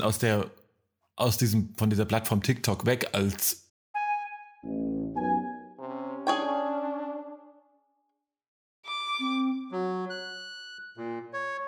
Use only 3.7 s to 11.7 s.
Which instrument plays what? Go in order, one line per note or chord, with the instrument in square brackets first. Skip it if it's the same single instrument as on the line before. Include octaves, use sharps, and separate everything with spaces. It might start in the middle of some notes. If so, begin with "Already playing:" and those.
[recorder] G#5
[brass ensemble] A1
F#2 B3 C#4 D#4 G4 G#5
[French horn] C3 [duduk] C#4
[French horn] D4 [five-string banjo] G#4 C#5 G5
[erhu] D6
[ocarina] C4
[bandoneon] F#3
F#6
A#2
C#5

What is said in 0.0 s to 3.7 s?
aus der aus diesem von dieser Plattform TikTok weg als